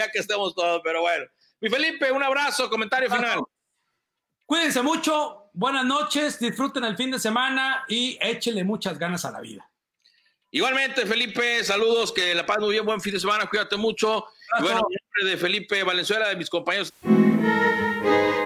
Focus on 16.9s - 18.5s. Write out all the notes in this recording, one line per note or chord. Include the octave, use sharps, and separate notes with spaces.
E3 G#3 A3 C4 F#4
G#3 A4 A#4
D#4 G#4 B4 C5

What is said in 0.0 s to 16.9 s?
ya que estemos todos, pero bueno. Mi Felipe, un abrazo, comentario final. Cuídense mucho, buenas noches, disfruten el fin de semana y échenle muchas ganas a la vida. Igualmente, Felipe, saludos, que la paz muy bien, buen fin de semana, cuídate mucho. Y bueno, en nombre de Felipe Valenzuela, de mis compañeros